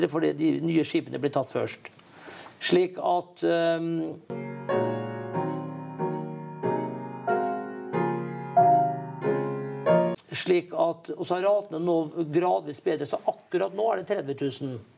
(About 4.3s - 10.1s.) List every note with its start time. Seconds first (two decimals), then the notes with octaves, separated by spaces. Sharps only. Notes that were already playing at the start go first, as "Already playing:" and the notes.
Already playing: C#3 F#3 A#3
4.69 A#2 G#3 D#4 F#4 C#5
5.34 D#3 F#3 C4
5.99 D#3 F#3 A#3
6.63 C3 F#3 A#3 D#4 G#4
7.27 G#3 C4 F#4 A#4 F5
7.93 C#3 F3 A#3 F4 G#4
8.57 C3 D#3 F#3 F5
9.22 C#3 G#3 C4 F4
9.86 F3 A#3 F4 A#4 C#5 D#5